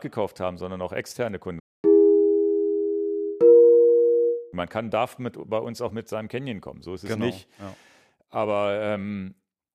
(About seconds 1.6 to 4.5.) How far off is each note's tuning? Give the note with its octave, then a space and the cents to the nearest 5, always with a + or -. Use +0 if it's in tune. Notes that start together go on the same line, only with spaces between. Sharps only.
E4 -15 G#4 -30
F4 -25 A#4 +30